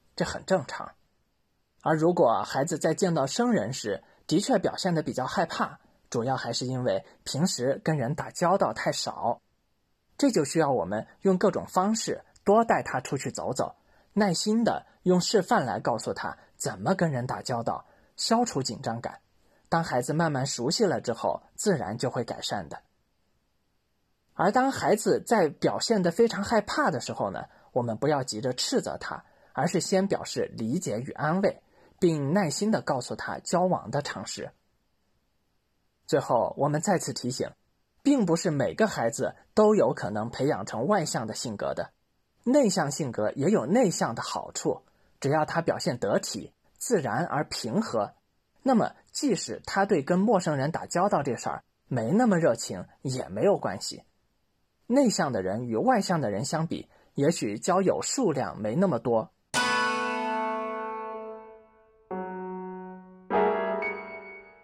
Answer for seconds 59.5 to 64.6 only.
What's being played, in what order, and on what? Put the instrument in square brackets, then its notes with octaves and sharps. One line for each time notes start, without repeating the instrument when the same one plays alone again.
[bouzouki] A3 B3 B4
[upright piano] F#3
G3 A3 F#4 G#4 A#4 E5
C#7